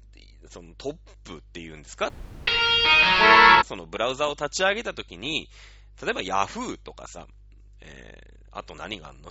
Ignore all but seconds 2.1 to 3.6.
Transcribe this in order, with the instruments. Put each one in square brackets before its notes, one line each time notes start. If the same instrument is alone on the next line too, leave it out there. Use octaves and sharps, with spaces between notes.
[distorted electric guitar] A#4
D#4
F#3
[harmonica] A3 E4 A#4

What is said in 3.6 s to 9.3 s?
そのブラウザを立ち上げたときに、例えば Yahoo とかさ、えー、あと何があんの？